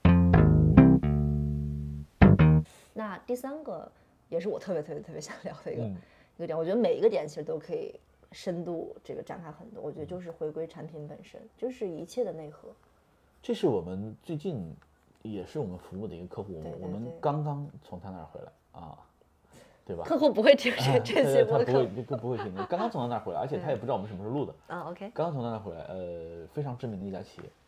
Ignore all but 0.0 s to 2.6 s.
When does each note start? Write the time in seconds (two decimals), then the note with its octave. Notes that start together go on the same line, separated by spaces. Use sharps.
0.05 F2 F3
0.33 G#1 D#2
0.77 C2 E3 G3 C4
1.03 D2
2.21 G#1 G2 D3 F#3
2.39 D#2 D#3